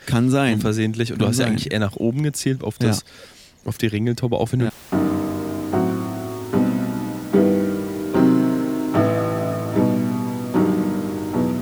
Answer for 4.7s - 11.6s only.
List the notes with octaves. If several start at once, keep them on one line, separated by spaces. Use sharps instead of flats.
G1 F#2 D#3
A2 F#3 C4 F#4
B1 B2 G3 C4
G2 D#3 G3 B3 E4
C3 D#3 F#3 C4
A1 A2 E3
B2 G3 D#4
G1 G2 D#3 F#3
E2 B2 F#3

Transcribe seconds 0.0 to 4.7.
Kann sein. Unversehentlich. Und du Kann hast ja sein. eigentlich eher nach oben gezielt, auf das, auf die Ringeltaube, auch wenn du Ja.